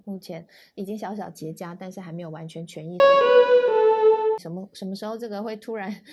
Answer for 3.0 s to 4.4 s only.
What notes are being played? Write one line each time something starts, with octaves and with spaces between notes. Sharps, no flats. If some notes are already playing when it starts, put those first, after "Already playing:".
Already playing: C#5
B4
A4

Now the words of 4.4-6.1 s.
什么什么时候这个会突然